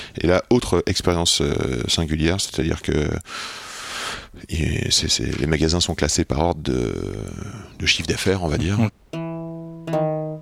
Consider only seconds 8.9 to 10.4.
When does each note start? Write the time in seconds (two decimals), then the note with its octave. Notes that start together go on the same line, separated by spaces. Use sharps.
9.13 E3
9.87 E3
9.93 D#3